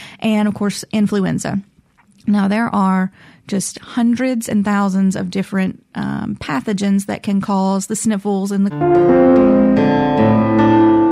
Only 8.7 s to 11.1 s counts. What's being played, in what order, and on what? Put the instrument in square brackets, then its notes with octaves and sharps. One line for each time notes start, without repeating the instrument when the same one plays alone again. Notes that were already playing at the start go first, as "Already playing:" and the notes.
Already playing: [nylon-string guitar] D3
[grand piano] F4
[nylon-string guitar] F3
[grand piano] C4
[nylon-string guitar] G#3
D3
A2
D4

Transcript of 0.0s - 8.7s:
and of course influenza. Now there are just hundreds and thousands of different um, pathogens that can cause the sniffles and the